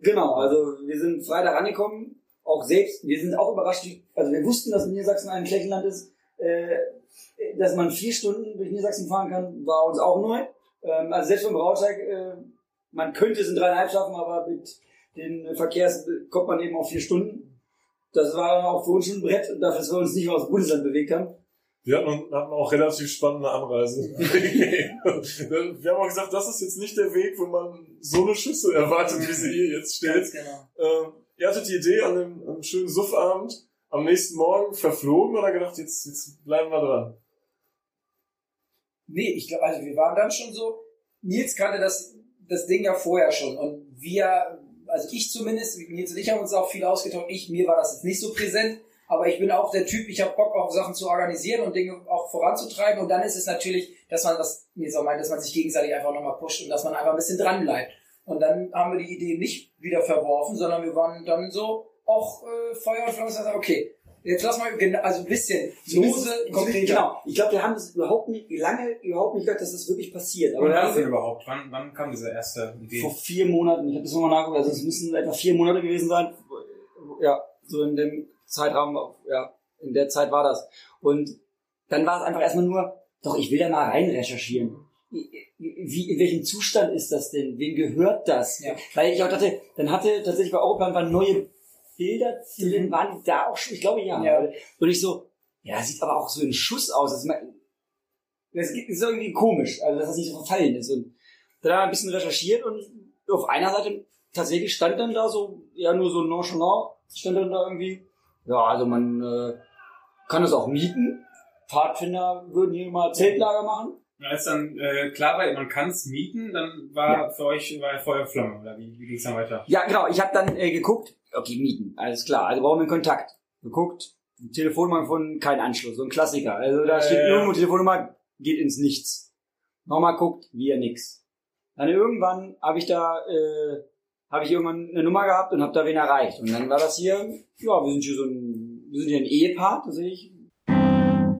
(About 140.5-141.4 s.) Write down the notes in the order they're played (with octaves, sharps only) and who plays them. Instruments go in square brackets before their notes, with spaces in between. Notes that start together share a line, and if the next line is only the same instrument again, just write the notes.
[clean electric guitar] E2 G2 [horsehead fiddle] C4